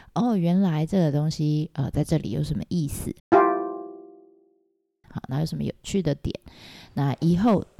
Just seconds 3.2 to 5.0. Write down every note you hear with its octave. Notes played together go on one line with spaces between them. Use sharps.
E4 F4 G4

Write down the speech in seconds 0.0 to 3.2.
哦，原来这个东西呃在这里有什么意思？